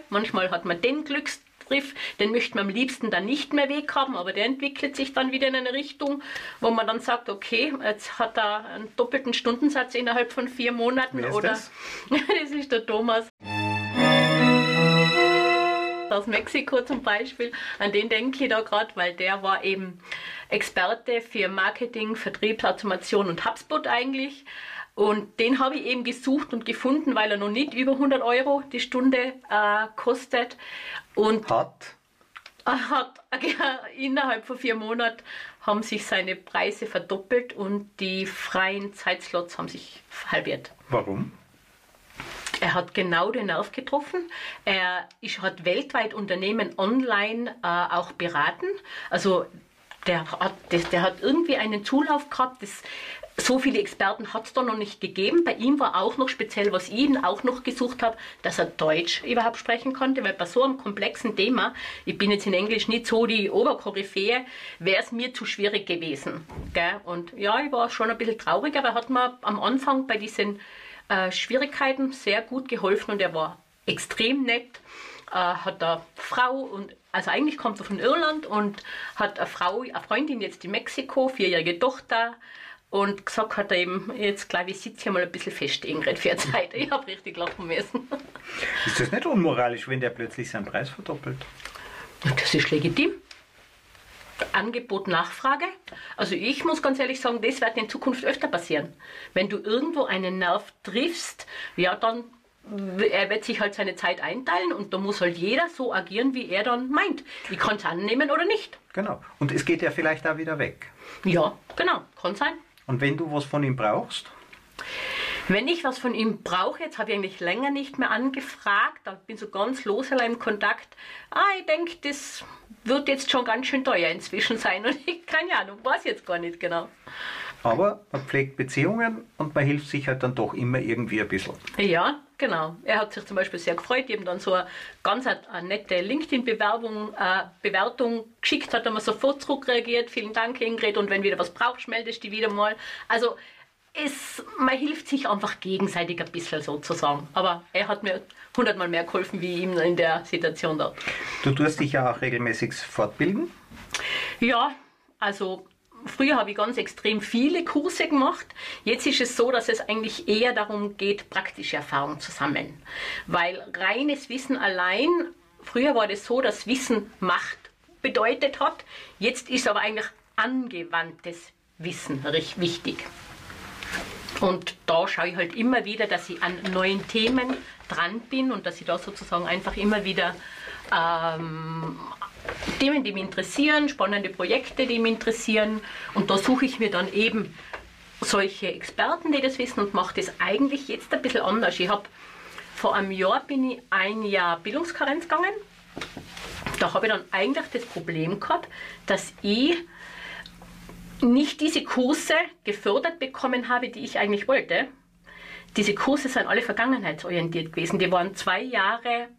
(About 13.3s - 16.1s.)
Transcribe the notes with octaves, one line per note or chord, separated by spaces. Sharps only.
G#2 A5
D#3 B3 C#5 A6
B3 B4 E6
E3
F4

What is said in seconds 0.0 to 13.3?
manchmal hat man den Glücksgriff, den möchte man am liebsten dann nicht mehr weg haben, aber der entwickelt sich dann wieder in eine Richtung, wo man dann sagt, okay, jetzt hat er einen doppelten Stundensatz innerhalb von vier Monaten. Oder das? das ist der Thomas